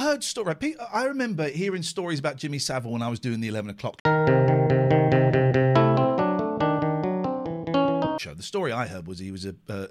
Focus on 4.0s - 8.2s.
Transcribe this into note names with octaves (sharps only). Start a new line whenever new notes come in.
D#3 A#4
C3
D#3
C3
D#3
C3
C3
C3
A3 E4
C4
F#3 D4
A3
D#3 D4
D#3
F#3
C4
E3
E3
C#4
E3
D#4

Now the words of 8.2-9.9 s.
show. The story I heard was he was a, uh,